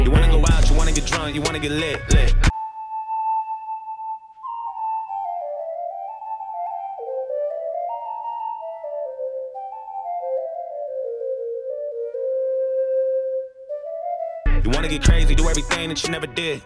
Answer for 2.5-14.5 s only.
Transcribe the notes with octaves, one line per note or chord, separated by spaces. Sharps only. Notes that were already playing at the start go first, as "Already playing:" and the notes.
Already playing: A5
C6
A#5
G5
A5
G5
F5
D5
E5
F5
G5
A5
A5
G5
F5
A5
G5
A#4
C5
D5
E5
F5
A#5
A5
A#5
A5
E5
D5
C5
C5
G5
A5
G5
F5
C5
E5
F5
D5
C5
A#4
C5
A#4
C5
D5
A#4
C5
D5
E5
F5
E5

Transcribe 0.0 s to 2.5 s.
You wanna go out, you wanna get drunk, you wanna get lit, lit.